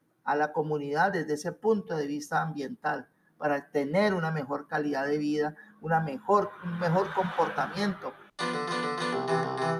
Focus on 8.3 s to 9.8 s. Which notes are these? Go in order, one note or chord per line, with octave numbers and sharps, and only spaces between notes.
F3 B3 D4
D3
F3 B3 D4
D3
F3 B3 D4
C2
C3 E3
C2
C3 E3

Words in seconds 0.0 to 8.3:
a la comunidad desde ese punto de vista ambiental para tener una mejor calidad de vida, una mejor, un mejor comportamiento